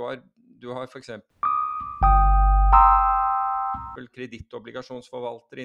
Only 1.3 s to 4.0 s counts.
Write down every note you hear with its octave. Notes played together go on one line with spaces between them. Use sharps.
D6 D#6
G1 G5 D#6
G5 A#5 C6 D#6 E6